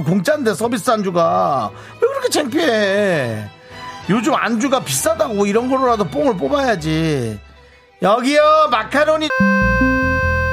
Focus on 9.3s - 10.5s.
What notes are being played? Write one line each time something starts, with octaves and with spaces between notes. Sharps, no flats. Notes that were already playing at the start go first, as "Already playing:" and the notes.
Already playing: C5
G3
A#1
C4
E1
E1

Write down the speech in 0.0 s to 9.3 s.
공짜인데 서비스 안주가. 왜 그렇게 창피해. 요즘 안주가 비싸다고 이런 거로라도 뽕을 뽑아야지. 여기요, 마카로니